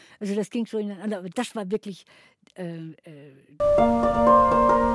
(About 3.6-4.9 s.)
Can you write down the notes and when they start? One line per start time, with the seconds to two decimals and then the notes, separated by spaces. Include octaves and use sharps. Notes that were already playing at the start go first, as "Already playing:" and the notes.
Already playing: D5
3.78 A#3 F5
4.03 D5
4.14 A#3
4.27 C5
4.51 A#3 C5
4.69 A#4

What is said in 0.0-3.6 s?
Also das ging so ineinander. Aber das war wirklich, äh, äh,